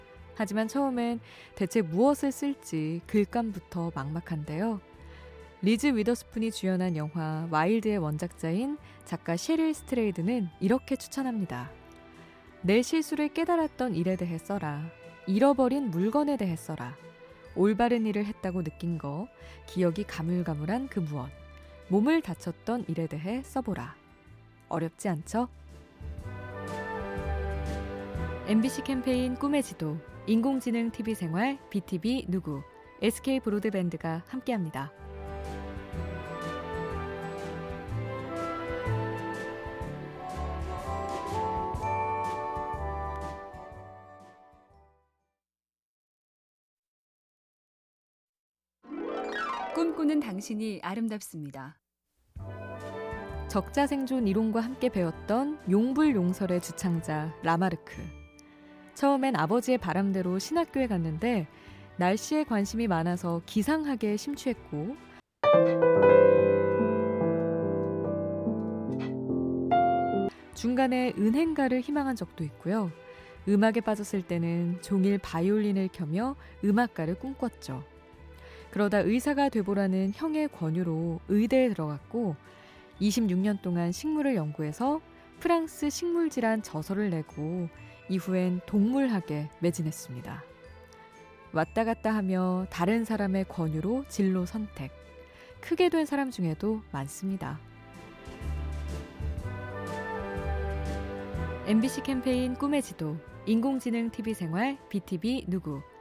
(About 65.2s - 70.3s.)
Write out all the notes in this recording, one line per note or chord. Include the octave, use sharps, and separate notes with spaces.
D5
E3 C5
B4
G2
B4
C5
G2
A3
E3
G2
G2 D5
A3
C3
F2
F2 F5
G3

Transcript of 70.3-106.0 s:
중간에 은행가를 희망한 적도 있고요. 음악에 빠졌을 때는 종일 바이올린을 켜며 음악가를 꿈꿨죠. 그러다 의사가 돼보라는 형의 권유로 의대에 들어갔고 26년 동안 식물을 연구해서 프랑스 식물질환 저서를 내고 이후엔 동물학에 매진했습니다. 왔다 갔다 하며 다른 사람의 권유로 진로 선택. 크게 된 사람 중에도 많습니다. MBC 캠페인 꿈의 지도, 인공지능 TV 생활, BTV 누구,